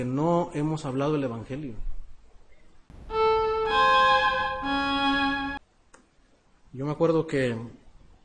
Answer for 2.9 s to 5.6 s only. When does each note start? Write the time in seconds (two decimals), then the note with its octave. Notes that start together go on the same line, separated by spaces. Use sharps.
3.12 A4
3.67 C5 G#5
4.64 C#4 G#5